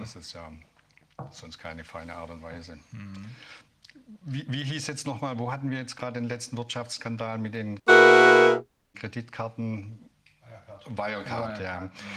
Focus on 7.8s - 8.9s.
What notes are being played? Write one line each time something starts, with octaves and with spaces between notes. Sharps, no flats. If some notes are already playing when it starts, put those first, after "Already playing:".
B2 A#3 E4 F#4 G#4 A#4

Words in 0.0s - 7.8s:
das ist ja sonst keine feine Art und Weise. Mhm. Wie, wie, hieß jetzt nochmal, wo hatten wir jetzt gerade den letzten Wirtschaftsskandal mit den